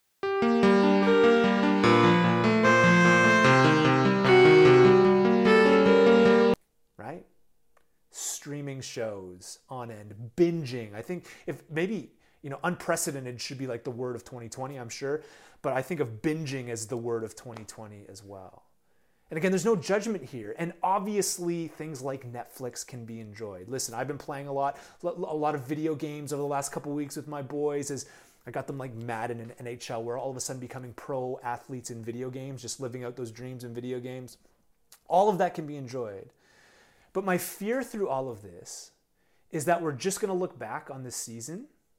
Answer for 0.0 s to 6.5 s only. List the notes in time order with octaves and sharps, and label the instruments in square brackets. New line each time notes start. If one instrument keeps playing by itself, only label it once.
[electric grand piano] G4
A#3
G3
D4
[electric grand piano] G4 [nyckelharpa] A#4
[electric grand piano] A#3
G3
D4
[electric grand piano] A#2 [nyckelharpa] B4
[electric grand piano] F3
A#2
A3
[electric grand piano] A#2 [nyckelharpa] C5
[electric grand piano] F3
A#2
A3
C3
D#3
C3
G3
[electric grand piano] C3 [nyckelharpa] F#4
[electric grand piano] D#3
C3
G3
G3
A#3
[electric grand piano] G3 [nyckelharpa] A4
[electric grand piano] C#4
[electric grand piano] G3 [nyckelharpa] A#4
[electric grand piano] A#3
G3